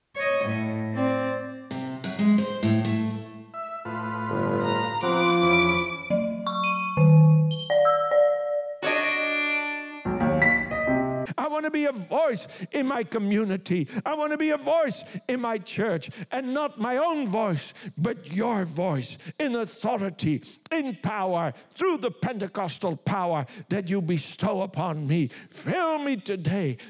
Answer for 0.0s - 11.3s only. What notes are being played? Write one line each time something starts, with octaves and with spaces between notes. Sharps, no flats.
C#5 D#5
A2
C4 D5
C3
F#2
G#3
C5
A2
A3
E5
A2 F4 B4
G1
A#5
F3 B3 C4 F#5 D6 D7
E2 C#4 B5
F#3
C#6
D#7
D#3
G7
D5
E6
D5
D4 F#4 C#5 D#5
B1
D#2
B6
D#5
C3